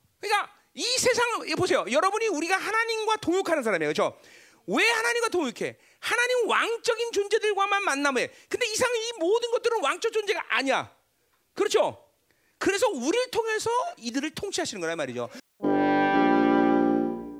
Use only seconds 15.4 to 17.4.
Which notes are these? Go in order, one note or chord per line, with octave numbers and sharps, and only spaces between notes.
G1 G3
A#1